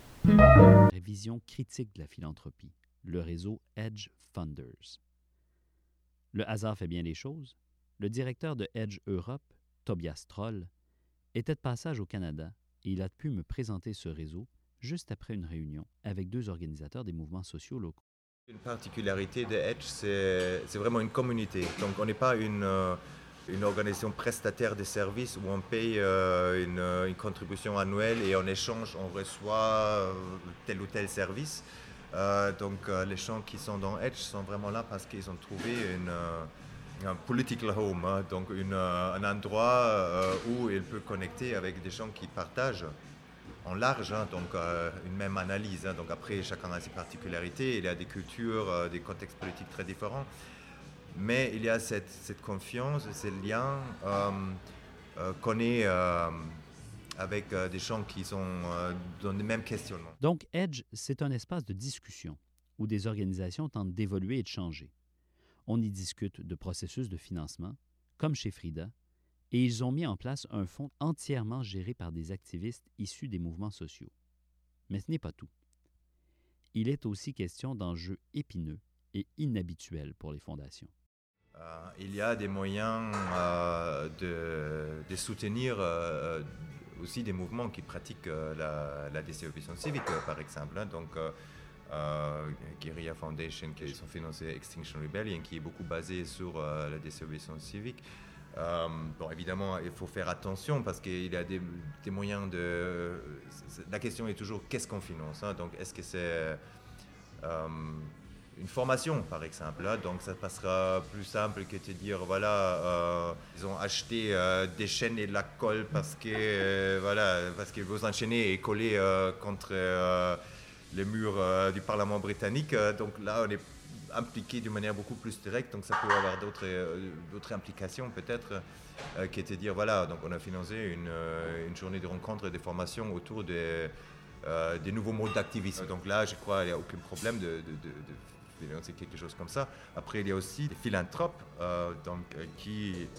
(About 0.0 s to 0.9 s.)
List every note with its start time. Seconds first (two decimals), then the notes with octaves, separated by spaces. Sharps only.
0.24 E3 G#3
0.39 C2 D#5 E5
0.55 G#2 D#3 F#3 D4 A#4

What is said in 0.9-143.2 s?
sa vision critique de la philanthropie le réseau Edge Funders. Le hasard fait bien les choses. Le directeur de Edge Europe, Tobias Troll, était de passage au Canada et il a pu me présenter ce réseau juste après une réunion avec deux organisateurs des mouvements sociaux locaux. Une particularité de Edge, c'est vraiment une communauté. Donc on n'est pas une, euh, une, organisation prestataire de services où on paye euh, une, une, contribution annuelle et en échange on reçoit euh, tel ou tel service. Euh, donc euh, les gens qui sont dans Edge sont vraiment là parce qu'ils ont trouvé une, euh, un political home, hein. donc un endroit où ils peuvent connecter avec des gens qui partagent en large, hein, donc une même analyse. Hein. donc après, chacun a ses particularités, il y a des cultures, des contextes politiques très différents, mais il y a cette, cette confiance, ces liens qu'on est avec euh, des gens qui sont euh, dans les mêmes questionnements. Donc, Edge, c'est un espace de discussion où des organisations tentent d'évoluer et de changer. On y discute de processus de financement, comme chez Frida, et ils ont mis en place un fonds entièrement géré par des activistes issus des mouvements sociaux. Mais ce n'est pas tout. Il est aussi question d'enjeux épineux et inhabituels pour les fondations. Euh, il y a des moyens de, de, soutenir aussi des mouvements qui pratiquent euh, la, désobéissance civique, euh, par exemple. Hein. donc, euh, Foundation, qui sont financés Extinction Rebellion, qui est beaucoup basé sur la désobéissance civique. bon, évidemment, il faut faire attention parce qu'il y a des, des, moyens de. La question est toujours qu'est-ce qu'on finance hein. Donc, est-ce que c'est une formation, par exemple. Hein. Donc, ça passera plus simple que de dire voilà, euh, ils ont acheté euh, des chaînes et de la colle parce que euh, voilà, parce enchaînez et coller contre les murs du Parlement britannique. donc là, on est impliqué d'une manière beaucoup plus directe, donc ça peut avoir d'autres d'autres implications peut-être, qui étaient dire, voilà, donc on a financé une, une journée de rencontres et de formations autour des, des nouveaux modes d'activisme. Donc là, je crois qu'il n'y a aucun problème de, de, financer quelque chose comme ça. Après, il y a aussi des philanthropes donc, qui